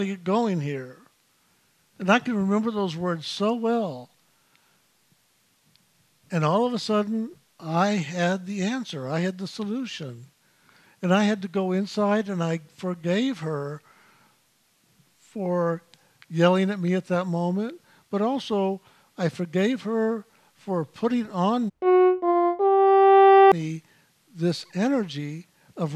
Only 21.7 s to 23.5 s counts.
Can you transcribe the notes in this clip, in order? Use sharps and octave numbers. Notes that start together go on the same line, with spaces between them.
F#4
F4
G4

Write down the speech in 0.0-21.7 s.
to get going here. And I can remember those words so well. And all of a sudden, I had the answer. I had the solution. And I had to go inside and I forgave her for yelling at me at that moment, but also I forgave her for putting on